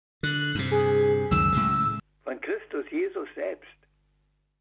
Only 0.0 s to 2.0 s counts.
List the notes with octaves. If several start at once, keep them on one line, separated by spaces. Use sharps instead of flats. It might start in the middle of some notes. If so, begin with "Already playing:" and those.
D3 F#6
G2 C3
G#4
C#2 F#2 D#3 E6
A2 C#3 G#3